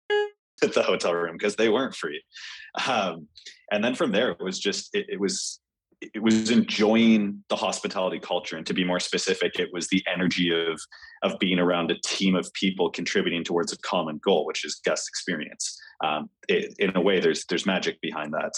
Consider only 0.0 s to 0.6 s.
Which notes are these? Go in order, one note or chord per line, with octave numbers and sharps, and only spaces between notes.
G#4